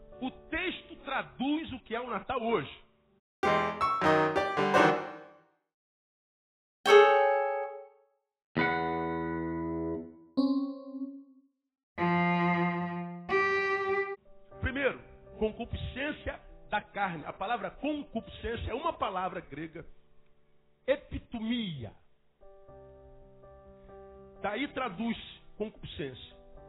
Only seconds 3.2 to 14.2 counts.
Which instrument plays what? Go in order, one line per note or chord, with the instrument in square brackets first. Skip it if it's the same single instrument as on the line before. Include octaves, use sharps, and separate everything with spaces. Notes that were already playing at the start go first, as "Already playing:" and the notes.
[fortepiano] E2 G#3 G4
C#6 E6
F#2 D#3 D#5
G4 D5
D3 G3
D#3 E3 G3 D4 F#4 C5
[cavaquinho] G#4 A4 C#5 G5
[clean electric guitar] E2 B4 F#5
[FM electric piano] C4 C#4
[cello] F3
G4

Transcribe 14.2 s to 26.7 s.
Primeiro, concupiscência da carne. A palavra concupiscência é uma palavra grega, epitomia. Daí traduz concupiscência.